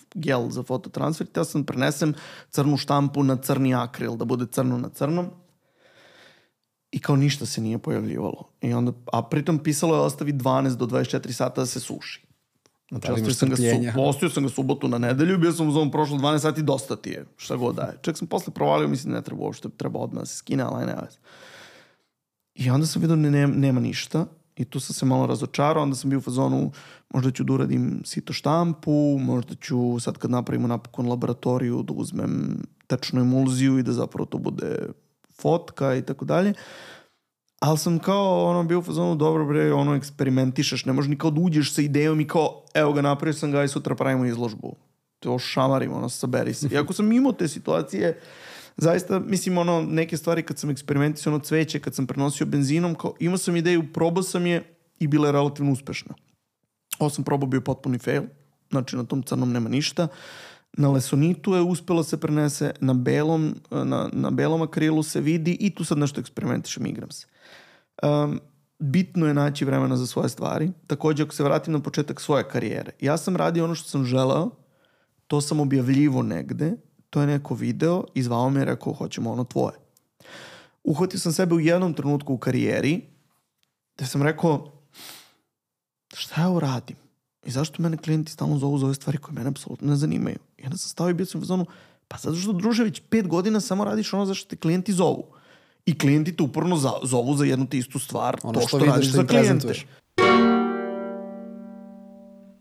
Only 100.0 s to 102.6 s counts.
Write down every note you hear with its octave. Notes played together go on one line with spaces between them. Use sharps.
G3 A#3 F#4